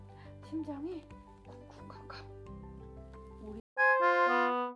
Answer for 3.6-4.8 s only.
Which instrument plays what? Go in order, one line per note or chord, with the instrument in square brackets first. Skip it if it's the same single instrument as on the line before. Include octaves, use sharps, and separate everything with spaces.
[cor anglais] C5 [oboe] G#5
[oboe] F4
[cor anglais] B3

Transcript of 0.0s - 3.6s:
심장이 쿵쿵쾅쾅. 우리